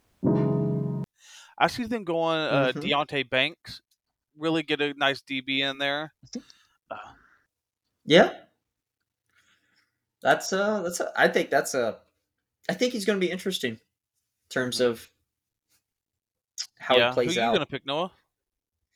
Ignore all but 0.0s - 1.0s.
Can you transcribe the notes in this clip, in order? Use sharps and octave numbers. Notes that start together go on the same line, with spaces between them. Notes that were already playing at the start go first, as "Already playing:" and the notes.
F#2 C#3 E3 G#3 D#4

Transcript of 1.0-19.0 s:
I see them going uh, Mhm. Deonte Banks, really get a nice DB in there. Yeah. That's uh that's a, I think that's a I think he's going to be interesting in terms of how yeah, it plays who out. you going to pick, Noah?